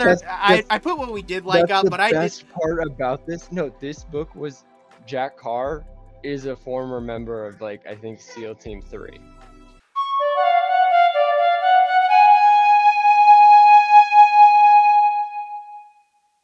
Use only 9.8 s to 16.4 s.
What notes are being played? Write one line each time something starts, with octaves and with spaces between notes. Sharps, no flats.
C#6
D5
F#5
F5
F#5
F5
D5
F5
F#5
F#5
F#5
G#5
G#5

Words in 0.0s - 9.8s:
that's- I, that's- I put what we did like up, the but I did. best part about this. No, this book was Jack Carr is a former member of like I think SEAL Team Three.